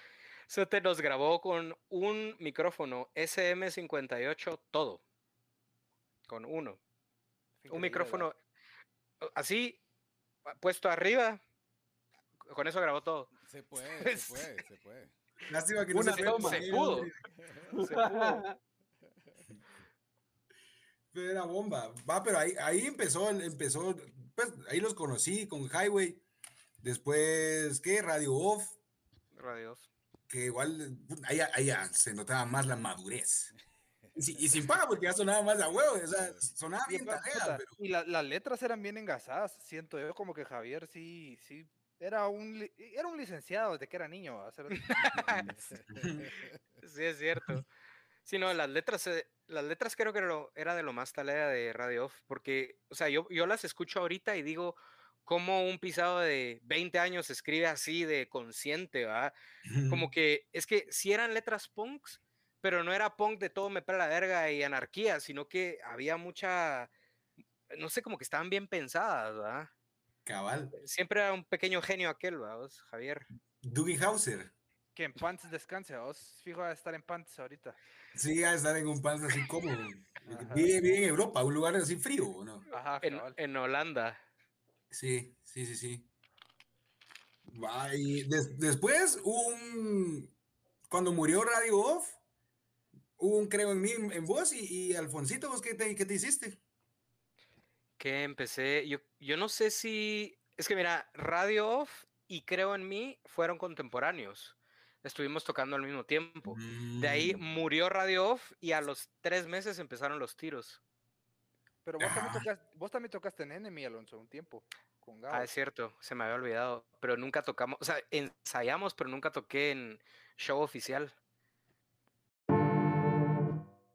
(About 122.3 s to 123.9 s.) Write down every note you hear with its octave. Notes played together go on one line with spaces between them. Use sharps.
G2 A#2 D3 D#3 A4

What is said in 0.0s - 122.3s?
Se te nos grabó con un micrófono SM58 todo. Con uno. Increíble, Un micrófono así, puesto arriba. Con eso grabó todo. Se puede, se puede, se puede. Lástima que no Una se, toma. Se pudo. Se pudo. Pero era bomba. Va, pero ahí, ahí empezó, empezó, pues ahí los conocí con Highway. Después, ¿qué? Radio Off, Radio off. que igual ahí, ahí ya se notaba más la madurez. Y, si- y sin paga, porque ya sonaba más a huevo, o sea, sonaba bien puta, pero y la- las letras eran bien engasadas, siento yo como que Javier sí, sí, era un, era un licenciado desde que era niño. hacer- Sí, es cierto. Sí, no, las letras, eh, las letras creo que era, lo- era de lo más talea de Radio Off, porque, o sea, yo, yo las escucho ahorita y digo, cómo un pisado de 20 años escribe así de consciente, ¿va? Como que, es que sí eran letras punks, pero no era punk de todo me pela la verga y anarquía, sino que había mucha, no sé, como que estaban bien pensadas, ¿va? cabal. Siempre era un pequeño genio aquel, vos, Javier. Dougie Hauser. que en pants descanse, vos fijo a estar en pants ahorita. Sí, a estar en un pan así cómodo. Vive, vive en Europa, un lugar así frío, ¿o ¿no? Ajá, En, en Holanda. Sí, sí, sí, sí. Va, y des- después un. Cuando murió Radio Off, hubo un creo en mí, en vos y, y Alfonsito, ¿vos qué te, qué te hiciste? que empecé, yo, yo no sé si, es que mira, Radio Off y Creo en mí fueron contemporáneos. Estuvimos tocando al mismo tiempo. De ahí Mm, murió Radio Off y a los tres meses empezaron los tiros. Pero vos también, Ah. tocaste, vos también tocaste en Enemy, Alonso, un tiempo, con Gabo. Ah, es cierto, se me había olvidado, pero nunca tocamos, o sea, ensayamos, pero nunca toqué en show oficial.